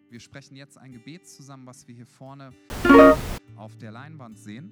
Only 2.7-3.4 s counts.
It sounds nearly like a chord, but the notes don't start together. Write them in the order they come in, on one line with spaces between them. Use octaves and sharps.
F4 C#4 A#4 D#5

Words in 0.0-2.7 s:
Wir sprechen jetzt ein Gebet zusammen, was wir hier vorne